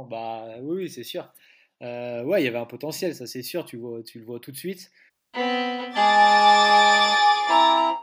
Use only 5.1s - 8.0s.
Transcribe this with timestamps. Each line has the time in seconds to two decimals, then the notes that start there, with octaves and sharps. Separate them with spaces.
5.34 B3 C4
5.96 G#3 G#4 G#5 A5 D6 A6
7.49 C4 E4 A#5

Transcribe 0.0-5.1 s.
Bah oui, oui c'est sûr. ouais, il y avait un potentiel, ça c'est sûr, tu, vois, tu le vois tout de suite.